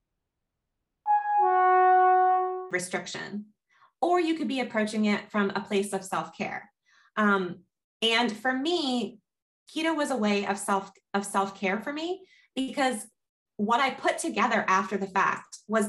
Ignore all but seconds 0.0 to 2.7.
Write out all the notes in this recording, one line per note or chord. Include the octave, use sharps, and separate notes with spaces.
G#5
F#4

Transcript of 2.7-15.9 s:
restriction, or you could be approaching it from a place of self care um, and for me, keto was a way of self of self care for me because what I put together after the fact was